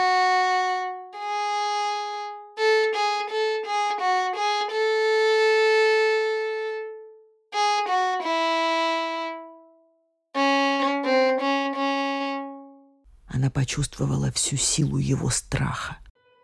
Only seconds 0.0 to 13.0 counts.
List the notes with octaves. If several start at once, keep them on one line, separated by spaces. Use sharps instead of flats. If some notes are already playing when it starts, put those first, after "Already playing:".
Already playing: F#4
G#4
A4
G#4
A4
G#4
F#4
G#4
A4
G#4
F#4
E4
C#4
C4
C#4
C#4